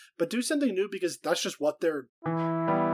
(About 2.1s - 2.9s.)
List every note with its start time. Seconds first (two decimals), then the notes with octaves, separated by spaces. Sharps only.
2.25 E3 E4
2.68 G3 B3